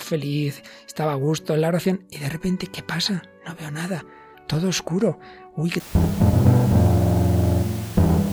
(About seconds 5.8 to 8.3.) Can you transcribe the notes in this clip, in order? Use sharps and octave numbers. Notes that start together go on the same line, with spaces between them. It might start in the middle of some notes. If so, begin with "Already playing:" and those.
E2 G2
F2 A2
G2 B2
G2 B2
F2 A2
E2 G2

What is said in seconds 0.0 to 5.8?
feliz, estaba a gusto en la oración y de repente, ¿qué pasa? No veo nada todo oscuro. Uy, qué